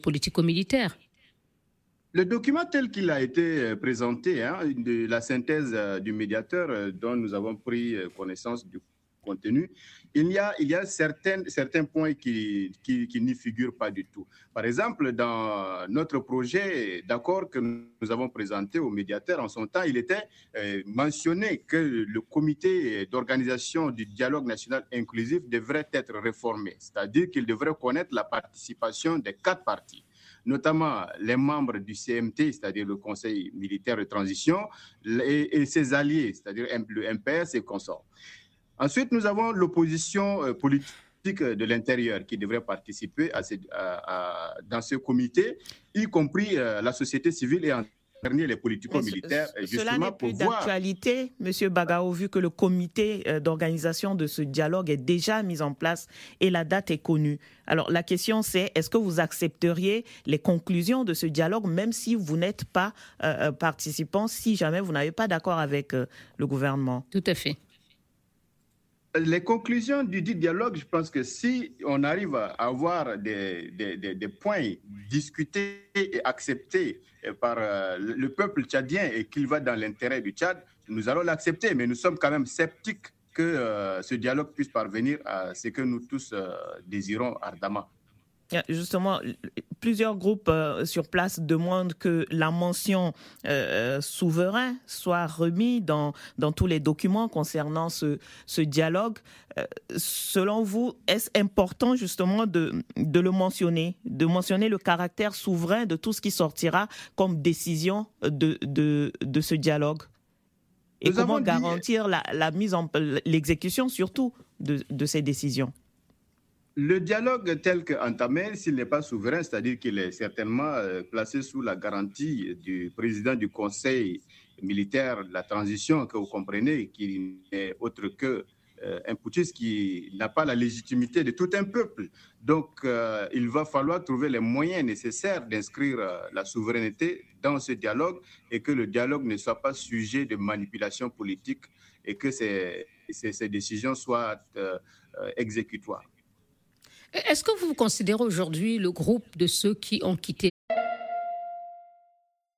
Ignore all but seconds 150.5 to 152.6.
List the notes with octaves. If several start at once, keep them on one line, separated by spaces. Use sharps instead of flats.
E5
F5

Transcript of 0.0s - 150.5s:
politico-militaires. Le document tel qu'il a été euh, présenté, hein, de la synthèse euh, du médiateur dont nous avons pris connaissance du contenu, il y a, certains, points qui n'y figurent pas du tout. Par exemple, dans notre projet d'accord que nous avons présenté au médiateur en son temps, il était euh, mentionné que le comité d'organisation du dialogue national inclusif devrait être réformé, c'est-à-dire qu'il devrait connaître la participation des quatre parties notamment les membres du CMT, c'est-à-dire le Conseil militaire de transition, et, et ses alliés, c'est-à-dire le MPS et consorts. Ensuite, nous avons l'opposition euh, politique de l'intérieur qui devrait participer à dans ce comité, y compris euh, la société civile et en dernier les politico-militaires. Cela n'est plus d'actualité, Monsieur Bagao, vu que le comité euh, d'organisation de ce dialogue est déjà mis en place et la date est connue. Alors la question c'est, est-ce que vous accepteriez les conclusions de ce dialogue, même si vous n'êtes pas participant, si jamais vous n'avez pas d'accord avec le gouvernement? Tout à fait les conclusions du dit dialogue, je pense que si on arrive à avoir des, des, points discutés et acceptés par euh, le peuple tchadien et qu'il va dans l'intérêt du Tchad, nous allons l'accepter, mais nous sommes quand même sceptiques que euh, ce dialogue puisse parvenir à ce que nous tous euh, désirons ardemment. Justement, plusieurs groupes euh, sur place demandent que la mention euh, souverain soit remise dans, dans tous les documents concernant ce, ce dialogue. Euh, selon vous, est-ce important justement de, de le mentionner, de mentionner le caractère souverain de tout ce qui sortira comme décision de, de, de ce dialogue? Et comment garantir la, la mise en l'exécution surtout de, de ces décisions? Le dialogue tel qu'entamé, s'il n'est pas souverain, c'est-à-dire qu'il est certainement euh, placé sous la garantie du président du Conseil militaire de la transition, que vous comprenez, qui n'est autre que euh, putschiste qui n'a pas la légitimité de tout un peuple. Donc, euh, il va falloir trouver les moyens nécessaires d'inscrire la souveraineté dans ce dialogue et que le dialogue ne soit pas sujet de manipulation politique et que ces décisions soient exécutoires. Est-ce que vous considérez aujourd'hui le groupe de ceux qui ont quitté